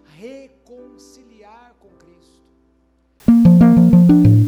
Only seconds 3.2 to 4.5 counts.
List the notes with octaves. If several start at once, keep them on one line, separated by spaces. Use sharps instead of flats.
A#3
F3
A#3
F3
F3
D4
A2